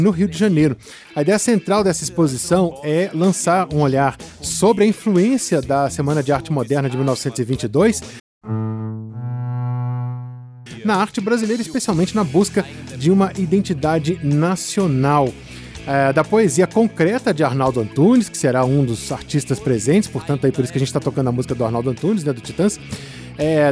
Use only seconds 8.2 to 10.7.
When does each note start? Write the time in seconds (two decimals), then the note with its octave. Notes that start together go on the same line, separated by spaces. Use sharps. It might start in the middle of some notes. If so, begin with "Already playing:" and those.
8.45 A2
9.13 B2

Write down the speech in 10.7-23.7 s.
na arte brasileira, especialmente na busca de uma identidade nacional. É, da poesia concreta de Arnaldo Antunes, que será um dos artistas presentes, portanto, aí por isso que a gente está tocando a música do Arnaldo Antunes, né, do Titãs é,